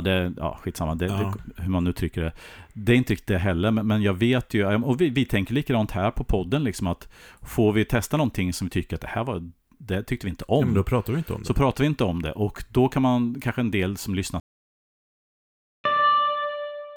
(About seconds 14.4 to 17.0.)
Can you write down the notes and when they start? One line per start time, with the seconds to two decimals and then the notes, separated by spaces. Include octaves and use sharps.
15.85 D5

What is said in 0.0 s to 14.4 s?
Det, ja, skitsamma, det, Ja. det, hur man nu trycker det. Det är inte riktigt det heller, men, men jag vet ju, och vi, vi tänker likadant här på podden, liksom att får vi testa någonting som vi tycker att det här var, det tyckte vi inte om. ja, men då pratar vi inte om det. Så pratar vi inte om det och då kan man kanske en del som lyssnar